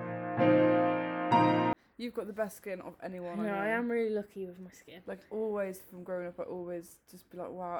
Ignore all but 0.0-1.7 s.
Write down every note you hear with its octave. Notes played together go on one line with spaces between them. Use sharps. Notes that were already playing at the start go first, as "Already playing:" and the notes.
Already playing: A#2 F3 D#4
A#2 F3 C4 D#4
A#2 F3 C4 D#4 A#5